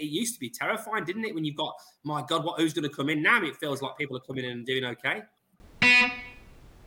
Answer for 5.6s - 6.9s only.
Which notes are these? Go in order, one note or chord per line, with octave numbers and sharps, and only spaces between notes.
B3